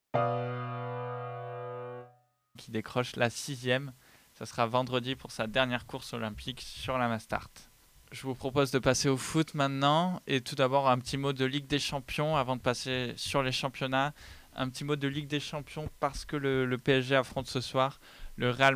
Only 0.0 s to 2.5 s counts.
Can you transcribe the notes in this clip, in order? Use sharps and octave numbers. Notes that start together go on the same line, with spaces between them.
B2 B4 D5 F5 D#6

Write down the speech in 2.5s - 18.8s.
qu'il décroche la sixième. Ça sera vendredi pour sa dernière course olympique sur la Mastart. Je vous propose de passer au foot maintenant. Et tout d'abord, un petit mot de Ligue des Champions avant de passer sur les championnats. Un petit mot de Ligue des Champions parce que le, PSG affronte ce soir le Real